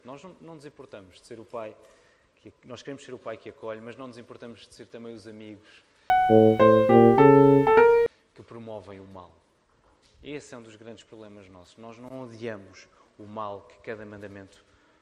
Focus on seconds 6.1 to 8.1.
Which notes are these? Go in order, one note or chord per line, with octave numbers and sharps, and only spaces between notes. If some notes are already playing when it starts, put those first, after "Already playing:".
Already playing: F#5
A2
A2 C5
A#2 G4
C#3 A4
A4
A#4